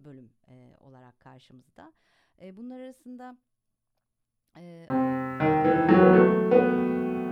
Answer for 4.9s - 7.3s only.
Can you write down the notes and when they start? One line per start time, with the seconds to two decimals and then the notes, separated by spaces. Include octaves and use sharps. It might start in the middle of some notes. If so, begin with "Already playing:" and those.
Already playing: C3
5.40 D#3
5.64 E3
5.89 F#3
6.02 B3
6.13 A3
6.51 B3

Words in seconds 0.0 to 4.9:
bölüm e, olarak karşımızda. E, bunlar arasında e,